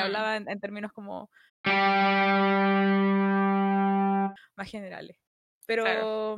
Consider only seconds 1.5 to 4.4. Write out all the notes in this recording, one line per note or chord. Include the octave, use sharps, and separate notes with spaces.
G3 G4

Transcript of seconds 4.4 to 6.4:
más generales. Pero Claro.